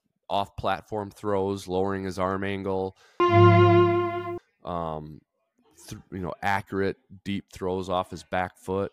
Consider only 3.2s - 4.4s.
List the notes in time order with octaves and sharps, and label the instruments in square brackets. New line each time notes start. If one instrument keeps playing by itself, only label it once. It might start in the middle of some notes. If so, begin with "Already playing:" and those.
Already playing: [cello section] F4
G#2 F3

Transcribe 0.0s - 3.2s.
off platform throws, lowering his arm angle,